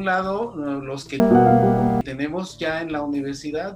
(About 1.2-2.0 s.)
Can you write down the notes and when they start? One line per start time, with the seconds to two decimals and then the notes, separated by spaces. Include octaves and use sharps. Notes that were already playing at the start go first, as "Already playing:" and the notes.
Already playing: G3 A#3 E5
1.31 B2 F#5
1.46 B2 F5
1.62 G3
1.78 A#3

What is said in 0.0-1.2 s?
lado los que